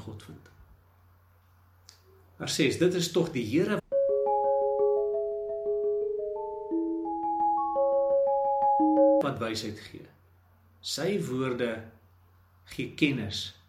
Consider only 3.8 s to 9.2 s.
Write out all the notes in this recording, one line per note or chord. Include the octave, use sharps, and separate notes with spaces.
C#5
G#4
G#5
C#5
G#4
G#4
E5
E5
E5
E5
G#4
G#4
A4
D#5
A5
A4
E4
E4
G#5
G#5
G#5
C#6
C#5
C#5
C#5
G#5
G#5
G#5
D#4
C#5